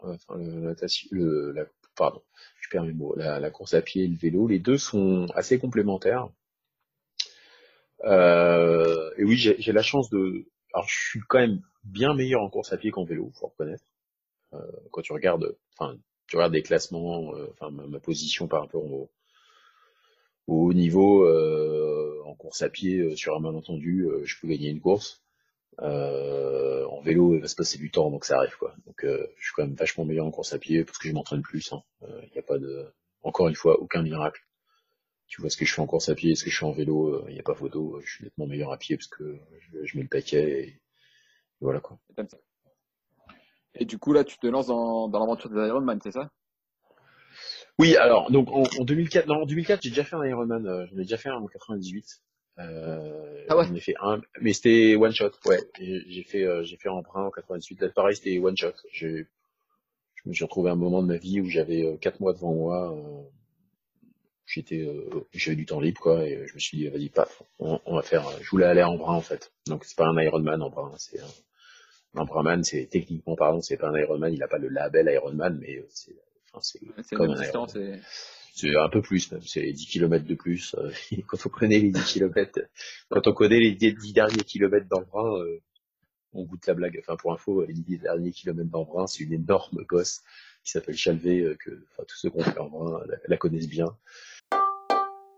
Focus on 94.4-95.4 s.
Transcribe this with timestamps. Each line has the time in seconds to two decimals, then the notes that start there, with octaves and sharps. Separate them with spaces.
94.52 G4
94.90 G4